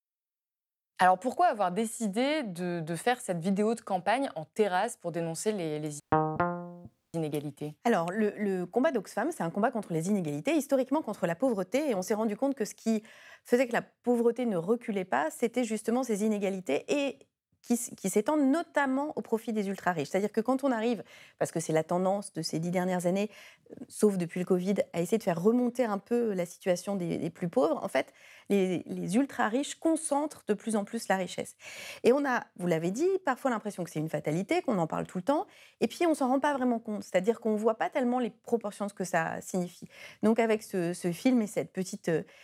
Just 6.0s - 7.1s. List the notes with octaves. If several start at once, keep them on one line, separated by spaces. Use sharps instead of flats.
D#3
F3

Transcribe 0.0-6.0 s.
Alors pourquoi avoir décidé de, faire cette vidéo de campagne en terrasse pour dénoncer les,